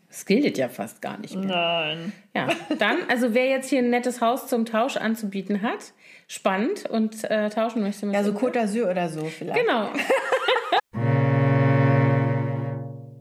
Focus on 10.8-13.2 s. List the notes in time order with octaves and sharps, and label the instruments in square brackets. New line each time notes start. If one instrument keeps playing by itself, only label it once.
[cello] A#2 C#3